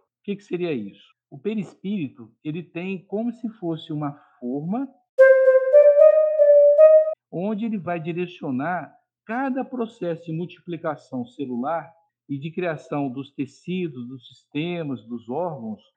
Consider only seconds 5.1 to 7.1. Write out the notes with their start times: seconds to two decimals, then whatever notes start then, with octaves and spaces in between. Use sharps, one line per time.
5.19 C5
5.45 C5
5.73 D5
5.99 D#5
6.39 D5
6.78 D#5